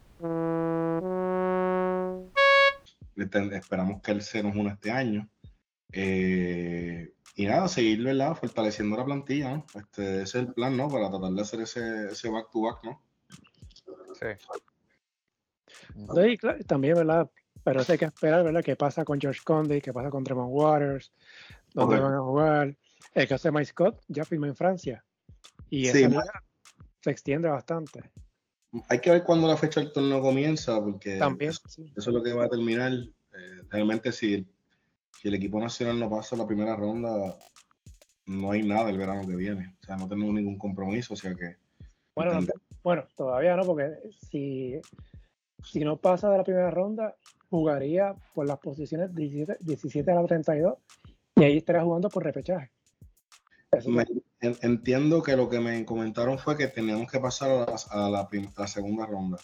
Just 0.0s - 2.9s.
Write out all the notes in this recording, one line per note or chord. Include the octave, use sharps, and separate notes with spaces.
E3
F#3
C#5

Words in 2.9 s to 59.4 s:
Esperamos que él se nos une este año. Eh, y nada, seguir, ¿verdad? Fortaleciendo la plantilla, ¿no? Este, ese es el plan, ¿no? Para tratar de hacer ese, ese back to back, ¿no? Sí. también, ¿verdad? Pero hay que esperar, ¿verdad? ¿Qué pasa con George Conde? ¿Qué pasa con Tremont Waters? ¿Dónde van a jugar? El caso de Mike Scott ya firmó en Francia. Y sí, se extiende bastante. Hay que ver cuándo la fecha del torneo comienza, porque También, eso, es lo que va a terminar. Eh, realmente, si si el equipo nacional no pasa la primera ronda, no hay nada el verano que viene. O sea, no tenemos ningún compromiso, o sea que... Bueno, bueno todavía no, porque si, si no pasa de la primera ronda, jugaría por las posiciones 17, 17 a la 32 y ahí estaría jugando por repechaje. Entiendo que lo que me comentaron fue que teníamos que pasar a la, segunda ronda,